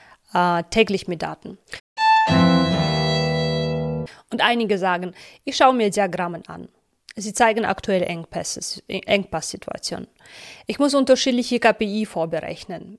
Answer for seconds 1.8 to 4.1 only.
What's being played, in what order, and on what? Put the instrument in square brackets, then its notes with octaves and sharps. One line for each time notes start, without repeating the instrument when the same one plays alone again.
[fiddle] A5
[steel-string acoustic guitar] F2 E3 C4 [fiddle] E5
[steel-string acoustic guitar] D#2 G3 B4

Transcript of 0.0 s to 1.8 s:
äh, täglich mit Daten?